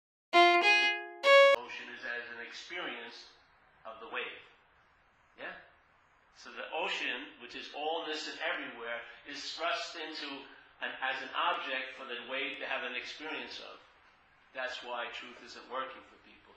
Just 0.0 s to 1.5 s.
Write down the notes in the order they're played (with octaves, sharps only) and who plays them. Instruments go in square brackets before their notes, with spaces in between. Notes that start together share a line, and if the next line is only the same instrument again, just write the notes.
[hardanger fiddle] F4
G#4
C#5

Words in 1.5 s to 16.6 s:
ocean is as an experience of the wave. Yeah? So the ocean, which is allness and everywhere, is thrust into an, as an object for the wave to have an experience of. That's why truth isn't working for people